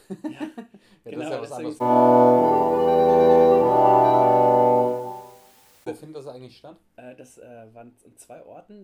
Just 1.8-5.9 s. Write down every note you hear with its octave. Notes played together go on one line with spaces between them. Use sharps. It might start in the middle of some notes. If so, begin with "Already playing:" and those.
Already playing: B2 B3 D4
E4
E2 E3 G3 D4
A4
G4
E4
D4
B4
D5
G5
G5
A5
G5
A5
G5
G4
B2 G3 B3 D4
E4
G4
E4
G5
E5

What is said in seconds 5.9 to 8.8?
Wo findet das eigentlich statt? äh, das äh, waren in zwei Orten.